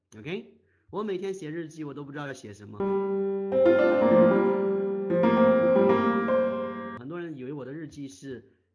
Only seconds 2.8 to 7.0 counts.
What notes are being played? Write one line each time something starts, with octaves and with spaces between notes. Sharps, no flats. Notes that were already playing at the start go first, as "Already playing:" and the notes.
Already playing: G3
C4
F4
D4
C4
A#3
F3
F3
G3
F3
A#3
C4
F3
G3
A#3
C5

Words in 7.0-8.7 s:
很多人以为我的日记是